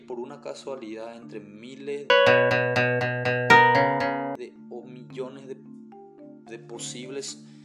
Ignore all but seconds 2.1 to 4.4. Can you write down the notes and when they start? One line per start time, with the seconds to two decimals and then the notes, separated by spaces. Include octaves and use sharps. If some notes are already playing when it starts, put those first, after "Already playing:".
Already playing: B4 C#5
2.26 B2
2.51 B2
2.76 B2
3.01 B2
3.25 B2
3.50 B3 A#4
3.75 C#3
4.00 C#3